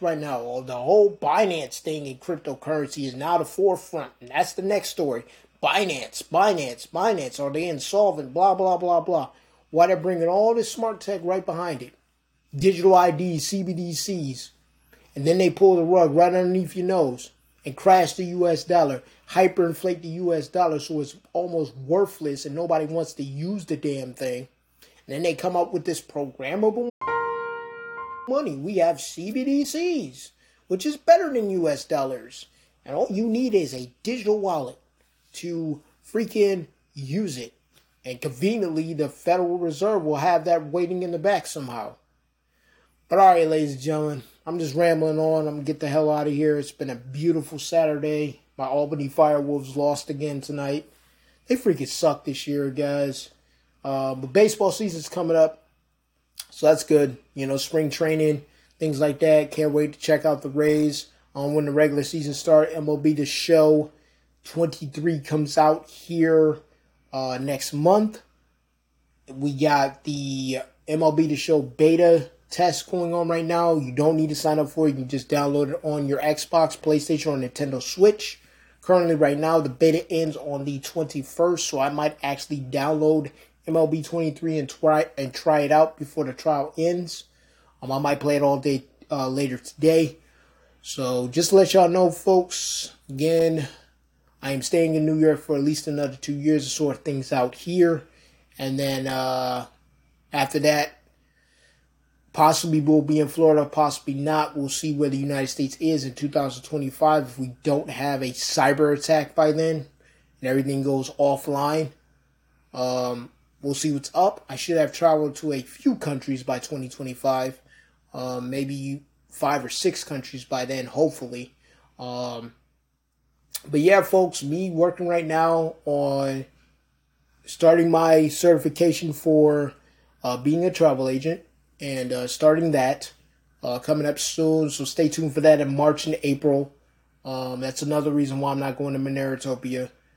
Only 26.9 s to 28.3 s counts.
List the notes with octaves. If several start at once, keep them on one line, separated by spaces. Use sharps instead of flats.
C6
A#4 A#5
C6